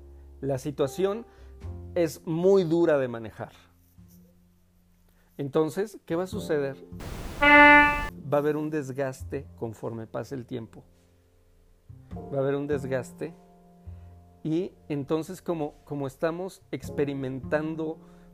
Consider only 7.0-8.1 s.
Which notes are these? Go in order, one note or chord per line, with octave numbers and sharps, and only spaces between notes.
D4